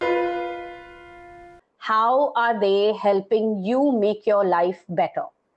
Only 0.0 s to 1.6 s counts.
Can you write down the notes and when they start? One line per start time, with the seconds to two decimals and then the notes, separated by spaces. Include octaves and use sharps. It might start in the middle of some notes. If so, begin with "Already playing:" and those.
0.01 F4 B4